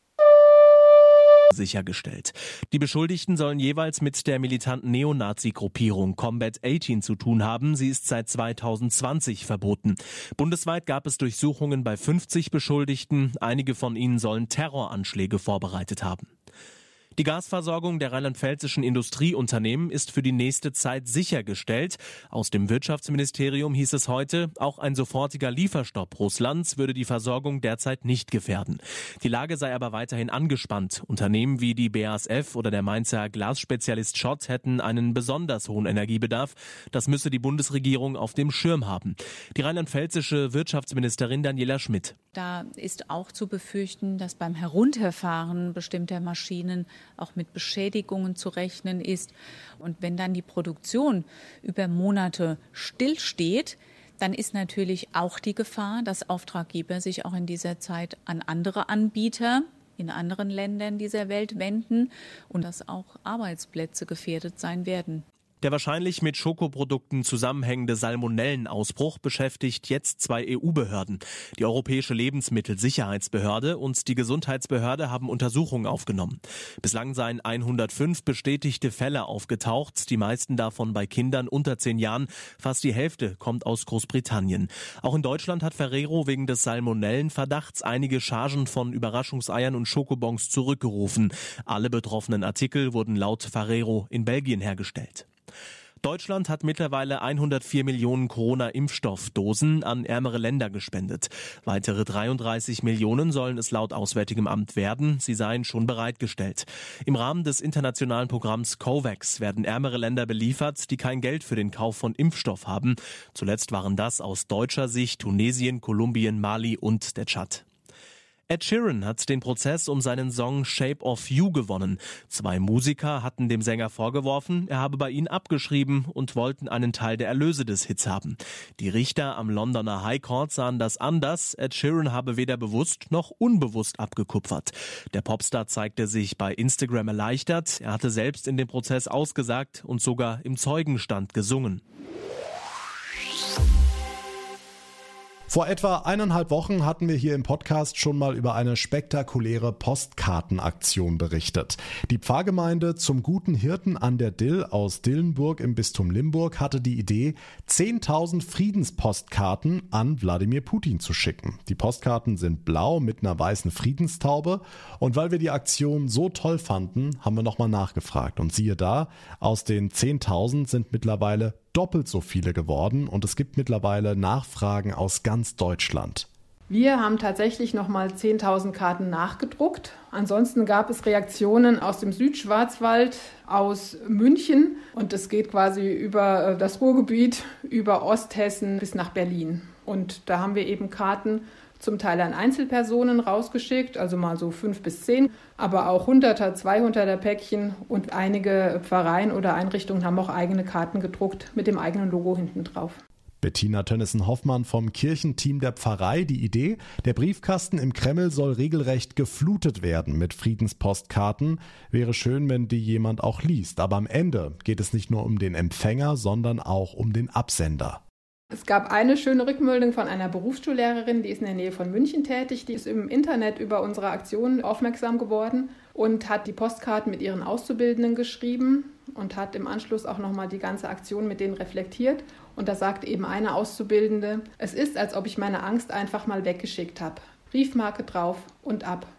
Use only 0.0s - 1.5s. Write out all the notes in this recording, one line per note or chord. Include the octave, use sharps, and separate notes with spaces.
D5